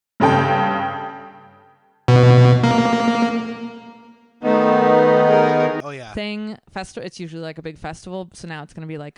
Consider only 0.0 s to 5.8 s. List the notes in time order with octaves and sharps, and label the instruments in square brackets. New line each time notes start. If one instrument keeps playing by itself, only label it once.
[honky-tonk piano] G2 C#3 A4 G5
[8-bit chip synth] B2
A#3
[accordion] D#3 B3 D#4 [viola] A3
[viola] G#4 A#4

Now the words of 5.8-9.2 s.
Oh yeah. thing festival it's usually like a big festival so now it's going to be like